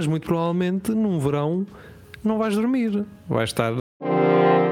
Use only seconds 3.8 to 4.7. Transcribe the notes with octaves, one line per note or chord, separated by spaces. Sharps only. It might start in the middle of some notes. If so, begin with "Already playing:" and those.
D3 F3 C4 G4 A#4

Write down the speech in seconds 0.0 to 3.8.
muito provavelmente num verão não vais dormir. Vais estar